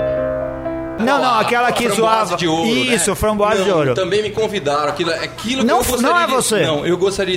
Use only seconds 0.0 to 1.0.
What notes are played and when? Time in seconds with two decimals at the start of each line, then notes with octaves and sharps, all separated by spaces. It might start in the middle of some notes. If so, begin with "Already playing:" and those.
Already playing: C2 C4 D#5
0.17 C4
0.41 E4
0.65 E4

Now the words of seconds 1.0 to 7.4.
Não, não, a- aquela a que zoava. De ouro, Isso, né? framboesa Não, de ouro. Também me convidaram. Aquilo, aquilo Não que eu gostaria não é de- você. Não, eu gostaria